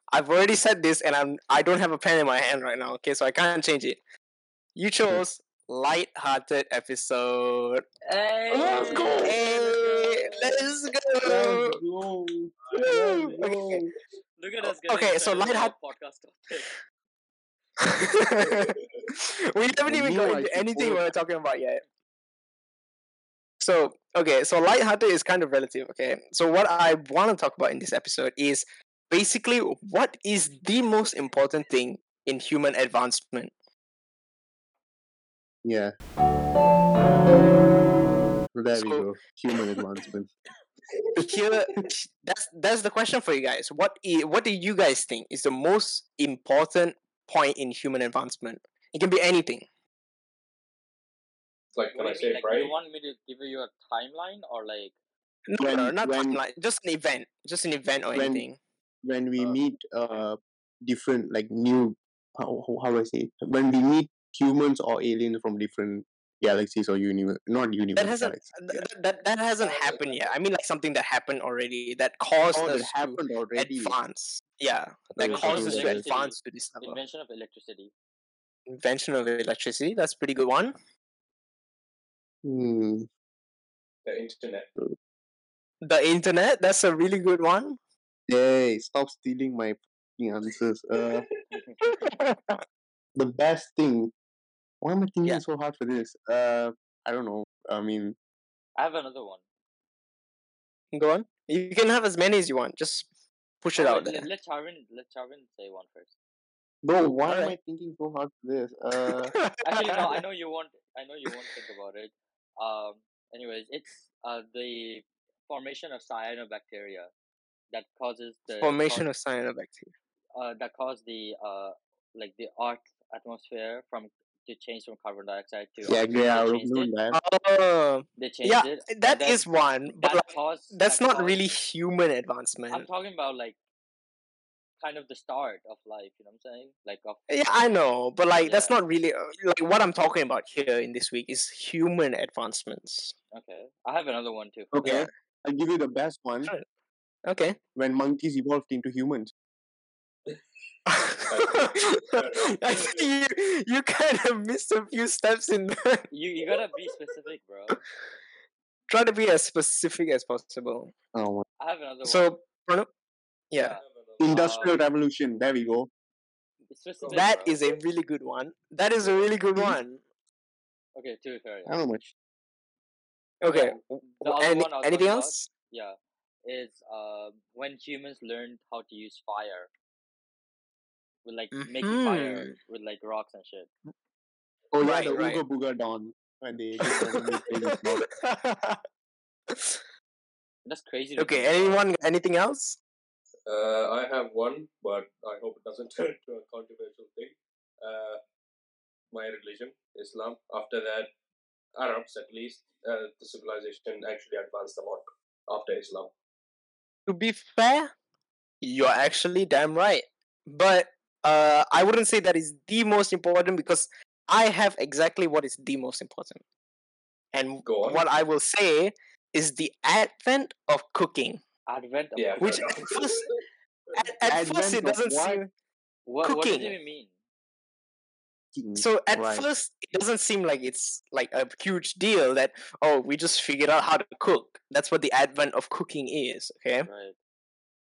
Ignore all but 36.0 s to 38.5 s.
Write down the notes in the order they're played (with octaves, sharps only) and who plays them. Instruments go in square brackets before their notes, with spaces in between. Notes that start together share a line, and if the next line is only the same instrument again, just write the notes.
[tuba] D2 [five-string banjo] E3 F#3
[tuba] F3 [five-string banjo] D5 [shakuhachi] A5
[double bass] D3 F#3 [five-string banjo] A3 [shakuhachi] F5
[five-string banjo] C#4 C5 [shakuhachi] E4
[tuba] B1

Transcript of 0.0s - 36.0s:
I've already said this, and I'm I don't have a pen in my hand right now. Okay, so I can't change it. You chose light-hearted episode. Hey, Let's go! Hey, let's go! go. Woo! Okay. Look at us Okay, so excited lightheart- about podcast we haven't even knew got into anything vote. we're talking about yet. So okay, so lighthearted is kind of relative. Okay, so what I want to talk about in this episode is basically what is the most important thing in human advancement. Yeah,